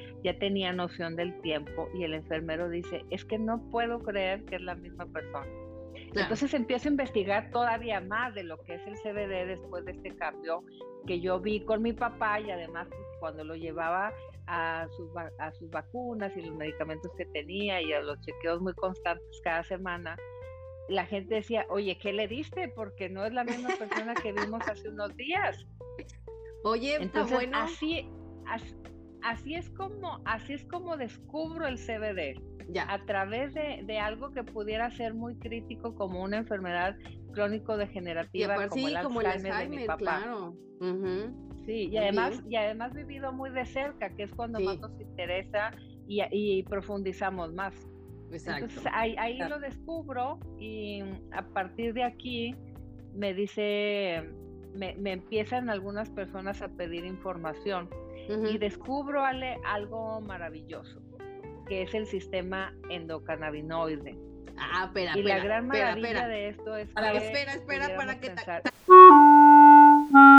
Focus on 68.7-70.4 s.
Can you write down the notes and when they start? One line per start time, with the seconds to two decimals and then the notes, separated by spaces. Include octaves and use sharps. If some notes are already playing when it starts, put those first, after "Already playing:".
68.90 F#4
69.10 D4
70.13 C#4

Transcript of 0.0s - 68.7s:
ya tenía noción del tiempo y el enfermero dice, es que no puedo creer que es la misma persona. Entonces empiezo a investigar todavía más de lo que es el CBD después de este cambio que yo vi con mi papá y además pues, cuando lo llevaba a sus, a sus vacunas y los medicamentos que tenía y a los chequeos muy constantes cada semana, la gente decía, oye, ¿qué le diste? Porque no es la misma persona que vimos hace unos días. Oye, entonces bueno. así, así, es como, así es como descubro el CBD. Ya. A través de, algo que pudiera ser muy crítico como una enfermedad crónico-degenerativa como, el como, el de mi papá. Claro. Sí, y además, y además vivido muy de cerca, que es cuando más nos interesa y, y profundizamos más. Entonces ahí, lo descubro y a partir de aquí me dice, me, empiezan algunas personas a pedir información y descubro algo maravilloso, que es el sistema endocannabinoide. Ah, espera, y la gran maravilla de esto es que espera, espera para que te,